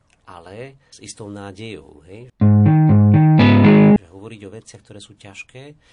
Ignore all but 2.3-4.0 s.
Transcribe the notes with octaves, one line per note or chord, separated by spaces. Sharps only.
G#2
D#3
G#2
D#3
G#2 B3
D#3 G#3